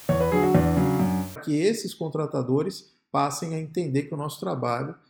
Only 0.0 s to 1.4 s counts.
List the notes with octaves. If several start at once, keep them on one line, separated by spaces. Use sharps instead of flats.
E2 C#5
B4
D3 F#3 G#4
F#4
E2 D4
C#3 F#3
F#2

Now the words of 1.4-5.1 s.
que esses contratadores passem a entender que o nosso trabalho